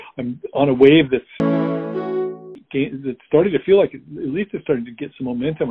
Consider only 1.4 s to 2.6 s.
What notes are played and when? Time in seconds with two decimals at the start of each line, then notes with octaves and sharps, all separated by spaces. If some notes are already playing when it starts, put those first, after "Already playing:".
Already playing: E3 A3 C#4
1.52 E4
1.93 F#4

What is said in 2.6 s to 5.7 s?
that's starting to feel like at least it's starting to get some momentum.